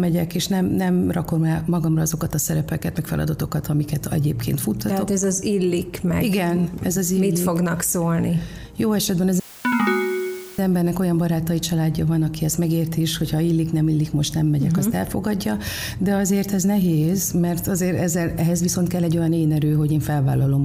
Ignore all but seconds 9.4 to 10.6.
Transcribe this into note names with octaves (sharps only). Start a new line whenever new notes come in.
B3
A#3
G#3
F#4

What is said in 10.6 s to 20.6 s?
embernek olyan barátai családja van, aki ezt megérti is, hogyha illik, nem illik, most nem megyek, uh-huh. azt elfogadja, de azért ez nehéz, mert azért ezzel, ehhez viszont kell egy olyan én erő, hogy én felvállalom